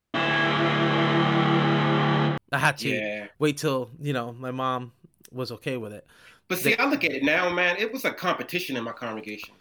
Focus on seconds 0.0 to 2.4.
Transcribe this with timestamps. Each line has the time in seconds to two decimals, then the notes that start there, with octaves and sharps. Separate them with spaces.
0.14 D2 E4